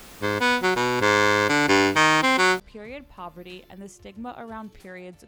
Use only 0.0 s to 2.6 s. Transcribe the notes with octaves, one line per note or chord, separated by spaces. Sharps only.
G#2
B3
F#3
B2
G#2
D3
G2
D#3
C4
F#3